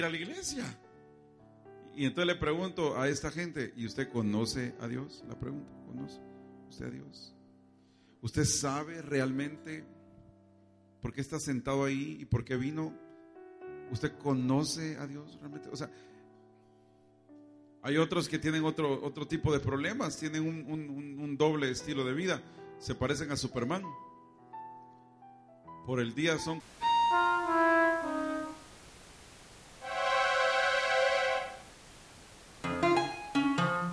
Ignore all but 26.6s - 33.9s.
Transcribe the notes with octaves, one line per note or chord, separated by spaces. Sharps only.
A#5
F4
E4 F4
C#4 D#4
C5 C#5 E5 F#5 G5
F2
F4
G#5
C#4
F3